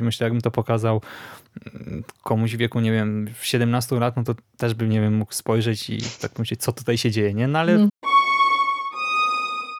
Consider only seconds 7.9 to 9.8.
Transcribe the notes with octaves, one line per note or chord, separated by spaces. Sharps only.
C#6
D#6